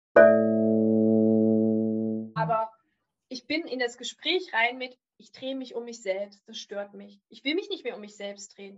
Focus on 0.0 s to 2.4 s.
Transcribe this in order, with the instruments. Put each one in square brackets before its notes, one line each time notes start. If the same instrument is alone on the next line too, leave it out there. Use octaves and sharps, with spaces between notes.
[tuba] A2 [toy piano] A4 D5 E5